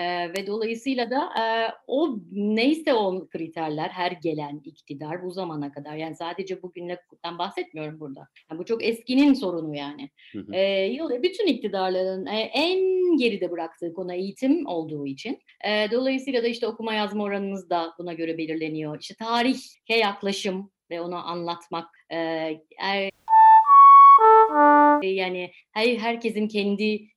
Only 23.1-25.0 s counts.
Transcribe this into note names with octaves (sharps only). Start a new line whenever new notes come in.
A5
C#6
A4
D4